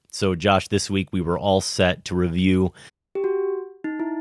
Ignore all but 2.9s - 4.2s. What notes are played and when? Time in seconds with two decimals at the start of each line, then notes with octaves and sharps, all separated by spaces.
3.15 G4
3.24 F#4
3.84 D#4
4.00 E4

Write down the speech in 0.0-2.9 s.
So, Josh, this week we were all set to review